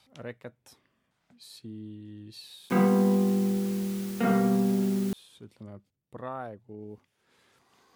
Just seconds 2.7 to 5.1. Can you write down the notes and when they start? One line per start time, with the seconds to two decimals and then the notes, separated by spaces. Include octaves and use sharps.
2.71 A#2 G3 B3
4.21 B2 G3 A#3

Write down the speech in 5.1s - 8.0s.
ütleme praegu